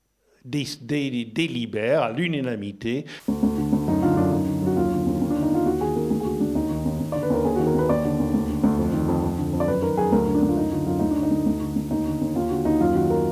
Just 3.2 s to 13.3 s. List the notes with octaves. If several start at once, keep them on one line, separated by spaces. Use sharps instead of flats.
D2
D2
D3
D2
F#2 D#4
D3 F4
F#2 D4
F#2 D#4
D3
F#2 F#4
D#2 F4
D3
D#2
D#2
D4
D3
D#4
D#2 F4
D#2 F#4
D#3 G#4
D#2 A#4
D2 G#4
G#4
D3 F#4
D2 D4
D#2 D#4
D#3
D#2
D#2
D3 D5
B4
D#2 A#4
D#2 G#4
F#4
D#3
A#4
D#2 B4
D#2 D5
D3
D#2
D2
D3
D2
F2
D#3
F2
F2
D3
F2
D5
F#2 B4
D#3 A#4
F#2 G#4
D2 A#4
D3
D4
D2
F4
F#2 D#4
D3 F4
F#2 F4
D2 D#4
D4
D3
D#4
D2
D2
D3
D2
D#2 D#4
D3
D#2
D#2 F4
D3 F#4
D#2 D#4
F#2 F4
D#3 F#4
A#4